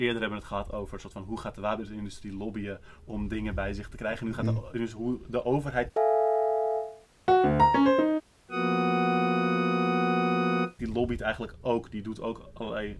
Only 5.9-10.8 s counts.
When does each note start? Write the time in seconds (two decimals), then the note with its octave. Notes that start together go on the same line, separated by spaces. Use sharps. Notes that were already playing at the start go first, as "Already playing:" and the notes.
5.96 A4 E5 F5 G#5
7.28 F#4
7.44 D2
7.60 A#5
7.74 C#4
7.86 C5
7.98 D#4
8.51 F3 A#3 B3 F#4 F#5 D#6